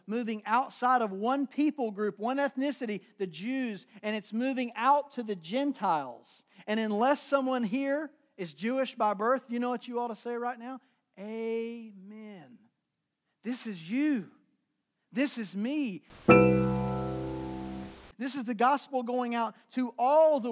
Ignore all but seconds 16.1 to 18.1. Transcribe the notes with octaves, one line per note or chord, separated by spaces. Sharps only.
C2 B4 E6 D7 E7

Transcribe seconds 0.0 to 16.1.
moving outside of one people group, one ethnicity, the Jews, and it's moving out to the Gentiles. And unless someone here is Jewish by birth, you know what you ought to say right now? Amen. This is you. This is me.